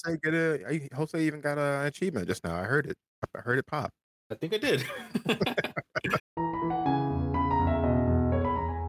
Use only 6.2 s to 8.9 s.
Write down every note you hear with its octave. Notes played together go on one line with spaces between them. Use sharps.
E3 A#5
B5
E3
F#5
C#3 G#5
E2
C#3 B5
A#5
E2
E5
B2 D#5
E2
E2 C#5
B5
E2 A#5
G#5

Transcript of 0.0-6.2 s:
Jose get a I- Jose even got an achievement just now. I heard it. I heard it pop. I think I did.